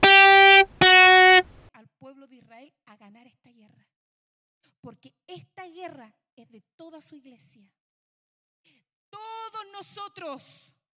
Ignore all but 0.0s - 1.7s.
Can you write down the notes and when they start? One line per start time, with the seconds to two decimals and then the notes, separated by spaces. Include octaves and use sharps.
0.04 G4
0.82 F#4